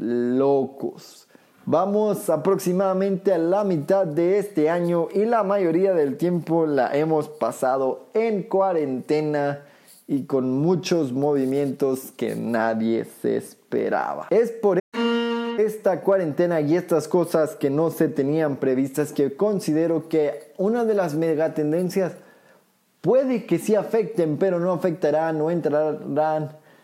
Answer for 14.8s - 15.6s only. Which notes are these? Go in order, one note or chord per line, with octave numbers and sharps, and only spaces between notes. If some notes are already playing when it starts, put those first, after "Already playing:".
A#3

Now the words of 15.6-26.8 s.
esta cuarentena y estas cosas que no se tenían previstas que considero que una de las megatendencias puede que sí afecten, pero no afectarán o entrarán